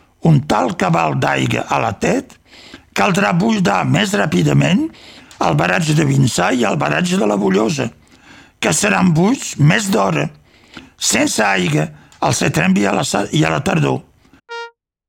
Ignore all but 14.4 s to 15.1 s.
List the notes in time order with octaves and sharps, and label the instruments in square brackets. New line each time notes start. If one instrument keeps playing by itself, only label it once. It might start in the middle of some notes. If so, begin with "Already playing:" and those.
[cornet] A#4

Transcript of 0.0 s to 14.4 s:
un tal cabal d'aigua a la tet, caldrà buidar més ràpidament el baratge de Vinçà i el baratge de la Bullosa, que seran buits més d'hora, sense aigua al setembre i a, la, tardor.